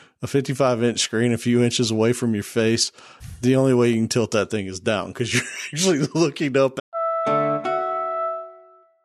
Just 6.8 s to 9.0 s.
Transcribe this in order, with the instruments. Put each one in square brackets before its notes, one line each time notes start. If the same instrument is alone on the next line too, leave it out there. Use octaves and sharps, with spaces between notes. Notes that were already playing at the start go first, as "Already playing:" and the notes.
[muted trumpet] E5
[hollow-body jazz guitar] D3 A3
[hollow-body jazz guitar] F#4 [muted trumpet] E5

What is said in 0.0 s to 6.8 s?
a 55 inch screen a few inches away from your face, the only way you can tilt that thing is down because you're actually looking up